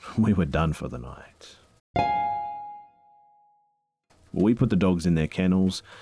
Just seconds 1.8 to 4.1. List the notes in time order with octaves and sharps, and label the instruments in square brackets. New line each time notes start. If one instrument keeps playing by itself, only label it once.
[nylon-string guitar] F5 G#5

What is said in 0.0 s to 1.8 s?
we were done for the night.